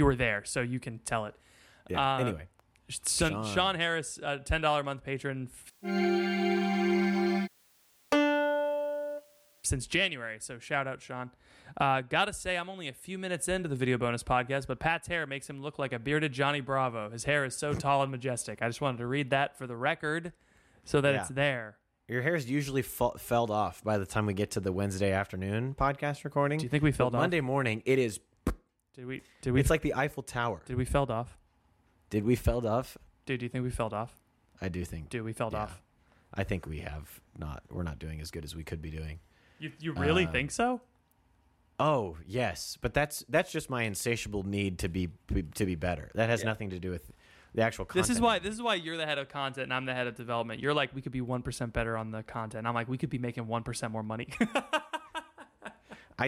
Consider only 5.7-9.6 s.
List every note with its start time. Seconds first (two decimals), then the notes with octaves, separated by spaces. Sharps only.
5.81 G3 F4 F5 G5 C7 C#7
8.12 D4